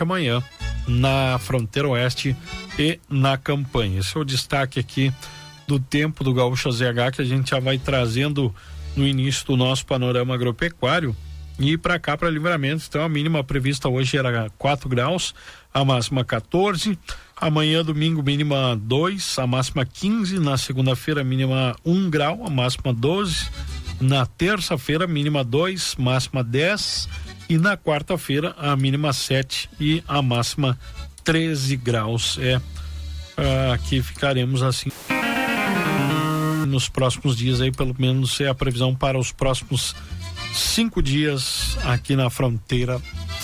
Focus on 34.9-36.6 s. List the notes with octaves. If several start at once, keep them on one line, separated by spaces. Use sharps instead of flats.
C4 D#4
A#3 C#4
C4 D#4
A#3 C#4
G#3 C4
G3 A#3
F3 G#3
D#3 G3
C#3
D#3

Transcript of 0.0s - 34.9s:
a manhã na fronteira oeste e na campanha. Esse é o destaque aqui do tempo do Gaúcho ZH que a gente já vai trazendo no início do nosso panorama agropecuário. E para cá, para livramento, então a mínima prevista hoje era 4 graus, a máxima 14. Amanhã, domingo, mínima 2, a máxima 15. Na segunda-feira, mínima 1 um grau, a máxima 12 Na terça-feira, mínima 2, máxima 10. E na quarta-feira, a mínima 7 e a máxima 13 graus. É uh, aqui ficaremos assim